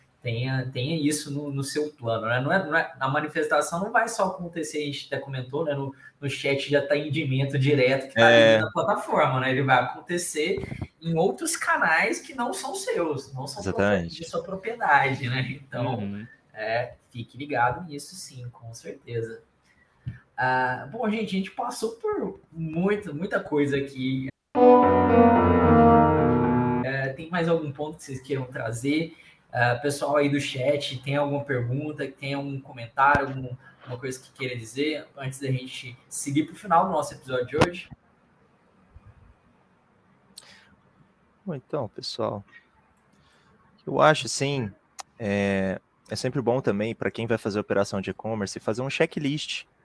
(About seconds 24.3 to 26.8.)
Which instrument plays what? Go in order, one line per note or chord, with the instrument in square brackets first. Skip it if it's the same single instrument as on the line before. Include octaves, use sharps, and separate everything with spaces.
[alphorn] B3 [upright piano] D4
[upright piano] F#2
[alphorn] A#3 [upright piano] B3
[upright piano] F2
[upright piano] D#3 [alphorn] A#3
[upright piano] D#3
B2
B2